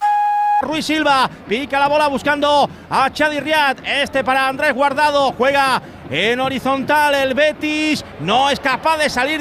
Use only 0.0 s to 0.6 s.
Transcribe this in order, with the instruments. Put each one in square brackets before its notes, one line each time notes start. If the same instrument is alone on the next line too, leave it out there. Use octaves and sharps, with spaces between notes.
[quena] G#5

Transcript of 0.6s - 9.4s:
Ruiz Silva. Pica la bola buscando a Chadi Riad. Este para Andrés Guardado. Juega en horizontal el Betis. No es capaz de salir